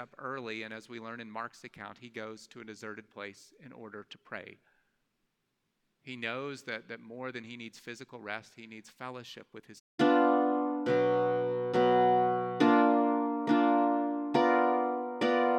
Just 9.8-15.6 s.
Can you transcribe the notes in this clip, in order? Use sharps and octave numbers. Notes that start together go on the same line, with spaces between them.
B3 D4 F4
B2 F#3 B3
B2 F#3 B3
A#3 D4 F4
A#3 D4 F4
B3 F4 A#4 D5
B3 F4 A#4 D5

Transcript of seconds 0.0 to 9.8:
up early, and as we learn in Mark's account, he goes to a deserted place in order to pray. He knows that, that more than he needs physical rest, he needs fellowship with his